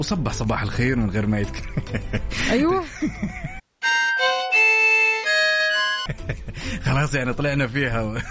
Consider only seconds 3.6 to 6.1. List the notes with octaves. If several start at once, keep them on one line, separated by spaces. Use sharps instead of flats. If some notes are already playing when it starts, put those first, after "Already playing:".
A#5 G6 C7
C5 F#5
A4 C7 E7
D#5 G#6
C6 F#6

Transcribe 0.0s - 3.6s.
وصبح صباح الخير من غير ما يتكلم أيوه.